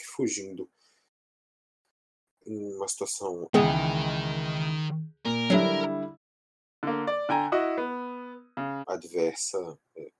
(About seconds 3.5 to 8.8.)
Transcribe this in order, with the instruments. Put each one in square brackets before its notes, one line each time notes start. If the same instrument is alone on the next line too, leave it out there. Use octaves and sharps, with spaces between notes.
[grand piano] C#2 E3 G5 [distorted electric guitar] D#3 D#5 [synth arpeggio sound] G#3 B3 G#4
[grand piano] A#2 [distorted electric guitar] A#4
[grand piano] D3 G3 E4 [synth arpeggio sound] F#3 D4
[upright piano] D3 A#3
D5
D3 G5 G#5 A#5
E4 F#4 D#5
B3
C#3